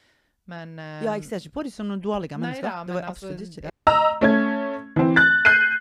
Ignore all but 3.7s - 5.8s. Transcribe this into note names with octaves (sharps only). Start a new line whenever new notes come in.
D#5 A#5 E6
A3 C#4 G#6
E3 C4
F#6 A6
F#6 G6 C7 D#7